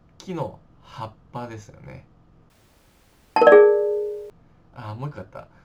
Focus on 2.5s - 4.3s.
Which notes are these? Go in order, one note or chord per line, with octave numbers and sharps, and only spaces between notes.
A5
A#4
D5
G#4